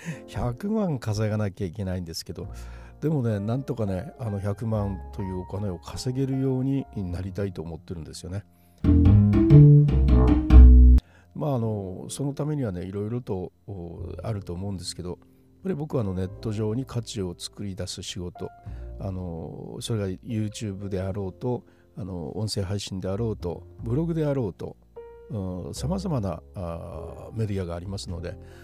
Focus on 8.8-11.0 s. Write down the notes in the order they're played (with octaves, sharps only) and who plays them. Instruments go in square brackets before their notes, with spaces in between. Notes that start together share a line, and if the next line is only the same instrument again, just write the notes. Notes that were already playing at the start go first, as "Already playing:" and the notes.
[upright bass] E1
G#2
E4
D3
C2
B1
D#4
B1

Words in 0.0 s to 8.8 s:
100万稼がなきゃいけないんですけど でもねなんとかねあの100万というお金を稼げるようになりたいと思ってるんですよね。